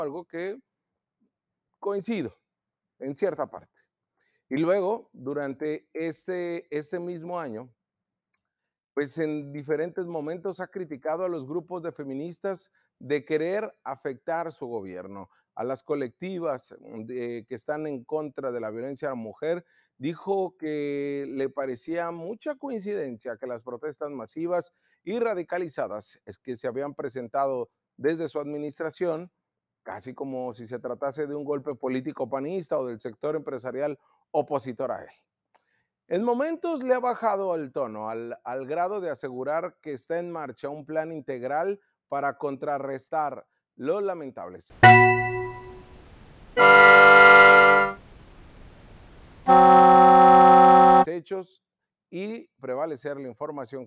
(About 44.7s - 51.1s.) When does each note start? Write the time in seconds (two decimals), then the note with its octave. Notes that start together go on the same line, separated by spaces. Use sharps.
44.83 A#2 F#4 B5 B6 E7
46.58 D3 G3 B4 F5
49.48 F#3 C4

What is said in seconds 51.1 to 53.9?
hechos y prevalecer la información